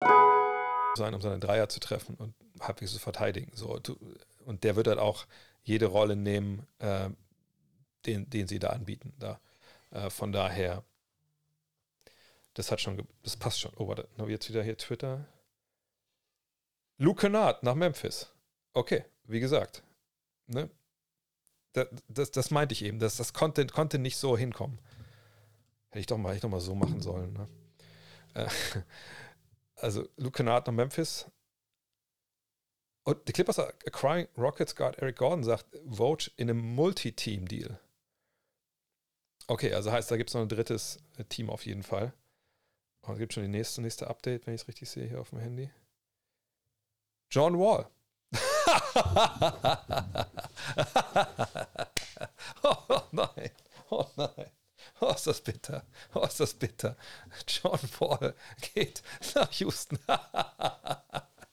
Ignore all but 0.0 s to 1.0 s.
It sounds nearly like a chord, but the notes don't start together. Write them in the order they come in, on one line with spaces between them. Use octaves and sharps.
F#5 B4 G#4